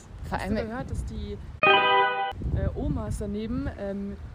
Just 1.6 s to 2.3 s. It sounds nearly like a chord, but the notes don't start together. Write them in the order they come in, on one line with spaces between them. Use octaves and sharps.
D#5 G4 G5 B5 B4